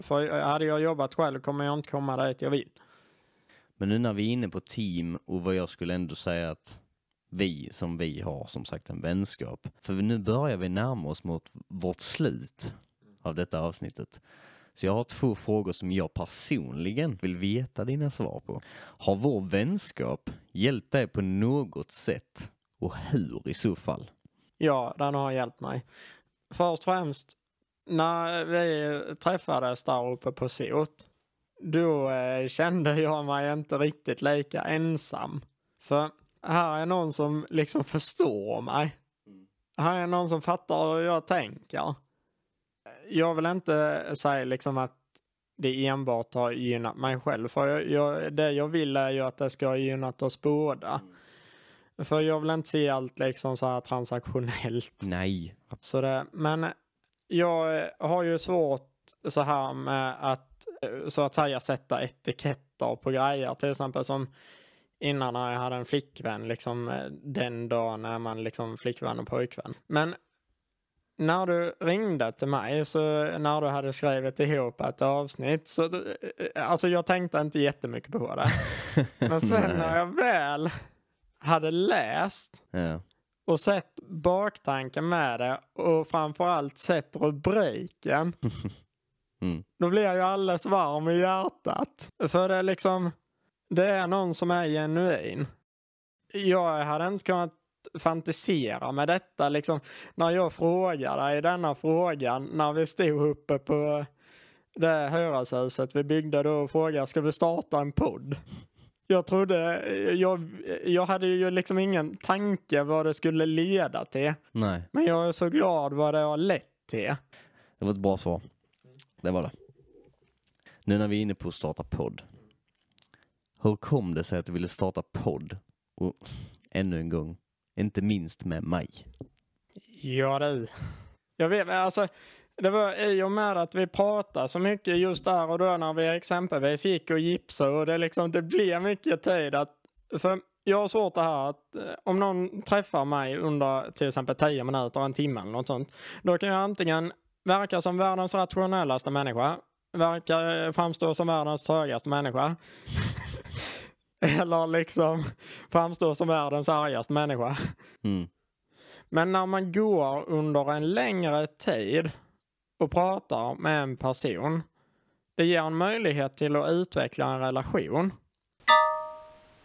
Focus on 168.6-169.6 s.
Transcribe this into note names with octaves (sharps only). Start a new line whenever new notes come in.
D#5 A#5 D6 D#6 A6 B6